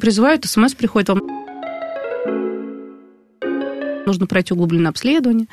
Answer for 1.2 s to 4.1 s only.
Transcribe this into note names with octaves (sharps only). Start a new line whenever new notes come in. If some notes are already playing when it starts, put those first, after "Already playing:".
Already playing: C#4 F4 G#4
G#5
F#5
E5
F5
E5
C#5
A#4
B4
A3 C#4 F#4 A4
C#4 F4 G#4 C5
C#5
D5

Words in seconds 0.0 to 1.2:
призывает, смс приходит, вам